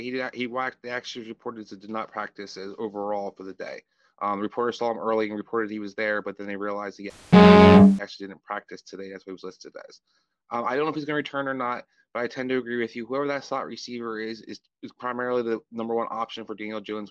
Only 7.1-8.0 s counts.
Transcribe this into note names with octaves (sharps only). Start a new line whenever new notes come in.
F#2 G#3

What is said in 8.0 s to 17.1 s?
actually didn't practice today. That's what he was listed as. Um, I don't know if he's going to return or not, but I tend to agree with you. Whoever that slot receiver is, is is primarily the number one option for Daniel Jones